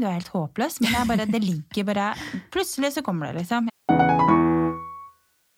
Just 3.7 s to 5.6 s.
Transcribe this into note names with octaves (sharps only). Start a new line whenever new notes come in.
E2 C#3 E3 F#5
F#5
G#5
B5
E2 E3 C#6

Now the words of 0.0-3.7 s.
Du er helt håpløs. Men bare, det ligger bare Plutselig så kommer det, liksom.